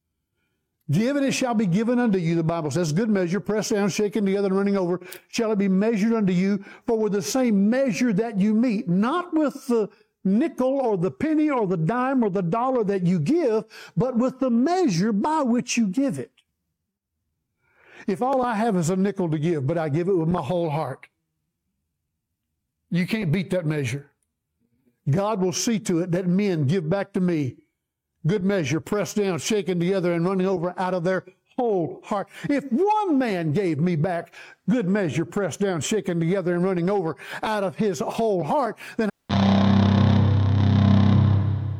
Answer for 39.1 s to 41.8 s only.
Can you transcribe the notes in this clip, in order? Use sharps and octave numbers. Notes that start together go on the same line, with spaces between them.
C2 G2